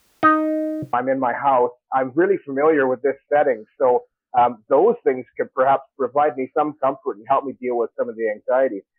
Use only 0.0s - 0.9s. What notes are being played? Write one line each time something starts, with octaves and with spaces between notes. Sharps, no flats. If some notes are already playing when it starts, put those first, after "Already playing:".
D#4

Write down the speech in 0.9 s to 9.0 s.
I'm in my house. I'm really familiar with this setting. So um, those things could perhaps provide me some comfort and help me deal with some of the anxiety.